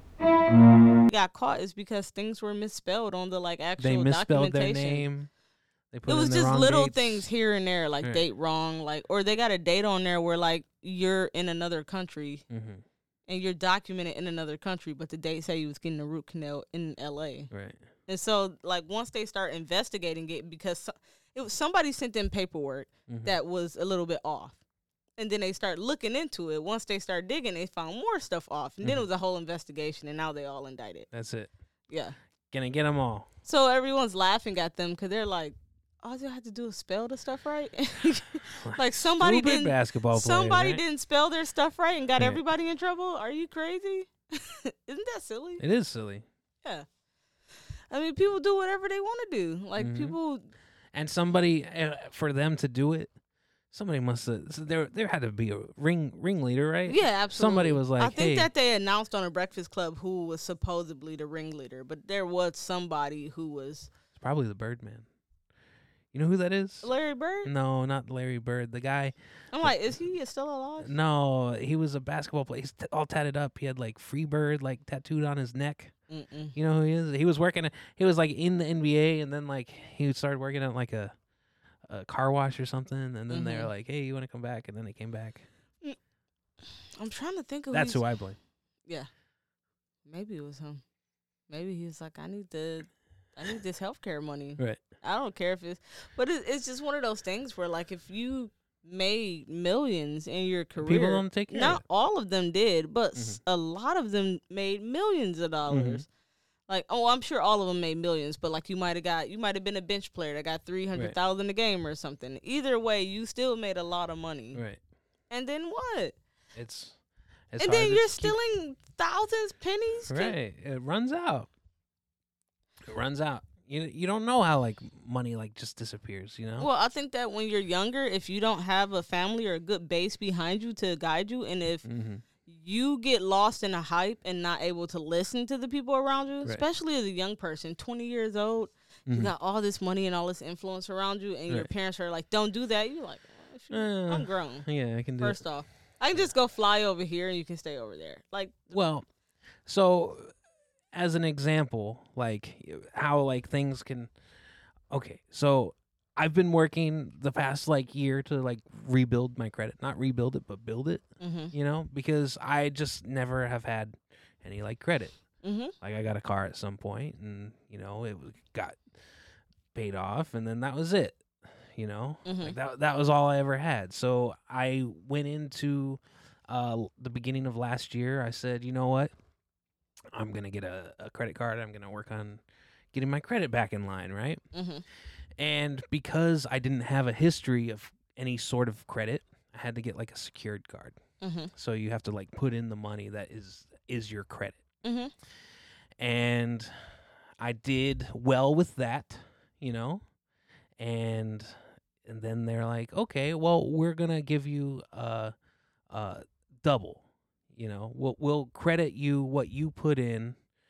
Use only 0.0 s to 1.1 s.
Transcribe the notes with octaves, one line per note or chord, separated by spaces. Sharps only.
E4
A#2